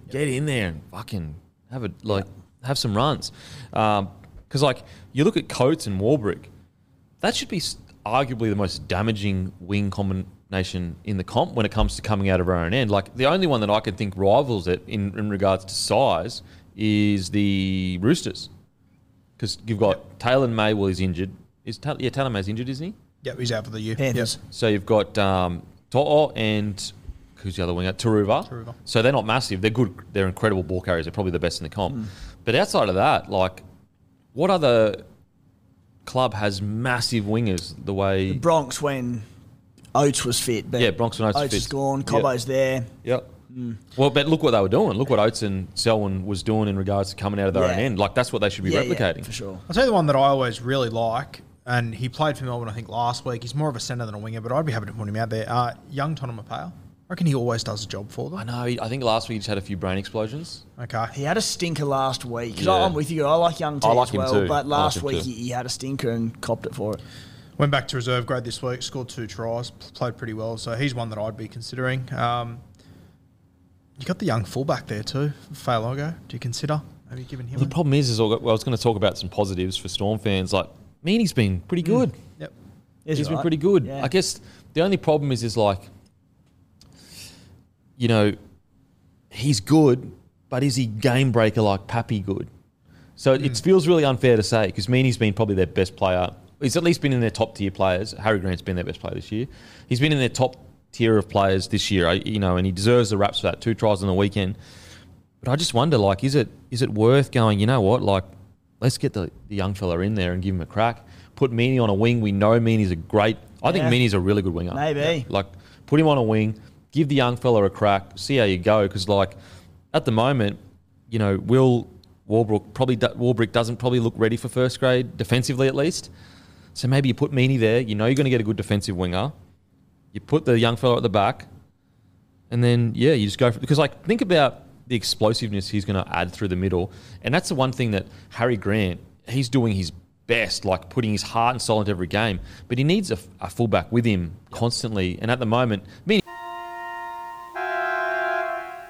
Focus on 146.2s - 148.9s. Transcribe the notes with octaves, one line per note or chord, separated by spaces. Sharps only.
F4 A#5
F4 F#4 E5 F5 G5 G#5